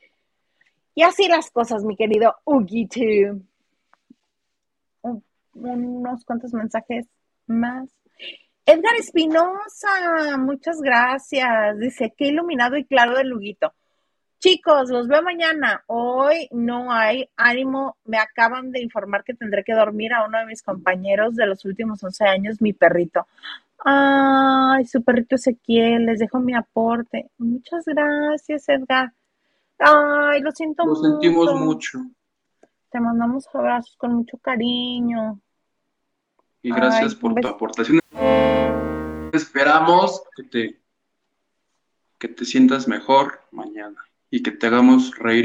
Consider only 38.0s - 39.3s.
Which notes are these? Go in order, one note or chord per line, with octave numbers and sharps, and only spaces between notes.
D#2 D#3 A3 C4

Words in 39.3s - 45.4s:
Esperamos que te, que te sientas mejor mañana y que te hagamos reír.